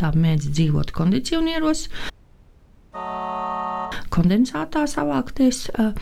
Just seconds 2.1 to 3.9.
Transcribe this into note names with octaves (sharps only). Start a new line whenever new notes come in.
F#3 A3 D#5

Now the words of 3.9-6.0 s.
kondensātā savākties